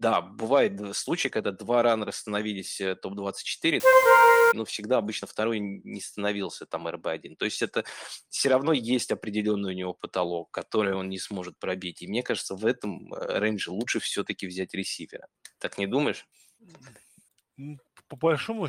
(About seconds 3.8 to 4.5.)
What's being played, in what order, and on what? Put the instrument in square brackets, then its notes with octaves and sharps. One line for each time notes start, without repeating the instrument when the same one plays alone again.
[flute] C5
C6
A#4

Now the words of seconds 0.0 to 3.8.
да, бывает случаи, когда два раннера становились э, топ-24,